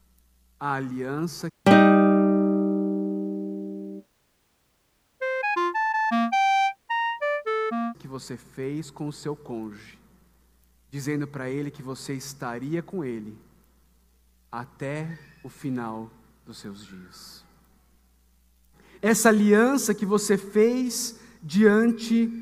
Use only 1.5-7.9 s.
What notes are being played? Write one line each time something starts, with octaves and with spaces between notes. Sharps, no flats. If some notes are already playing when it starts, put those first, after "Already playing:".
G3 D#4
C5
G#5
F4
A5
A5
A#3
G5
A#5
D5
A4
A#3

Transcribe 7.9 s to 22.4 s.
que você fez com o seu cônjuge, dizendo para ele que você estaria com ele até o final dos seus dias. Essa aliança que você fez diante